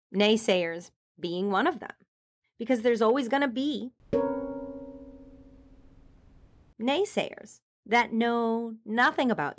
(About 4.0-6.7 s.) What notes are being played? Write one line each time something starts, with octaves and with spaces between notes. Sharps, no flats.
C4 C#4 A#4 B4 C#5